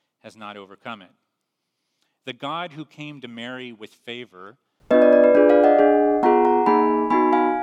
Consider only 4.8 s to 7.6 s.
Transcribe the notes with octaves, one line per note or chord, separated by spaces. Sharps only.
B3 D4 F4 B4 D#5
D5
D5
B4
D4 F4 G#4 D5
D5 F5
D#5 F#5
D4 G#4
B3 F4 G#4 F#5 A#5
F#5 A#5
A#3 D#4 G#4 G#5 B5
B3 D#4 F#4 G#5 B5
F5 G#5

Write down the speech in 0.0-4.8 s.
has not overcome it. The God who came to Mary with favor